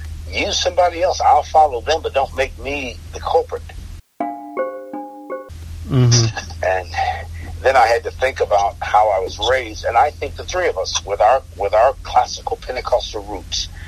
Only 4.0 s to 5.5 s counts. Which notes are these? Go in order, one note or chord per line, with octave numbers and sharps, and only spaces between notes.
D4 F5
G4 C5
D4
G4 C5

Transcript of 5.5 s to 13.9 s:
Mm-hmm. And then I had to think about how I was raised, and I think the three of us, with our with our classical Pentecostal roots,